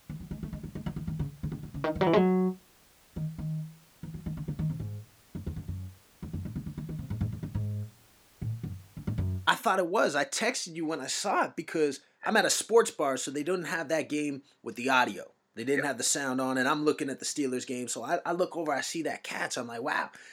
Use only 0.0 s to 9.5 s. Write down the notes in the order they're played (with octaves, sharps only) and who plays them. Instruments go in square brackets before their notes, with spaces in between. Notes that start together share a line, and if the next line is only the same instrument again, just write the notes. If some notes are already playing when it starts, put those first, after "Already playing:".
[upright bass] E3
F#3
G#3
A3
G#3
F#3
G#3
F#3
E3
D#3
C#3
C#3
C3
F#3
C#3
D#3
D#3
F#3
E3
G#3
F#3
D#3
D#3
E3
F#3
D#3
C#3
C#3
D#3
C3
G#2
F#2
E2
F#2
F#2
E2
F#2
A2
C3
C#3
E3
D#3
C3
G#2
G#2
E2
F#2
G#2
A2
F#2
F#2
G#2
F#2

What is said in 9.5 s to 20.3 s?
I thought it was. I texted you when I saw it because I'm at a sports bar, so they didn't have that game with the audio. They didn't yep. have the sound on, and I'm looking at the Steelers game. So I, I look over, I see that catch. I'm like, wow.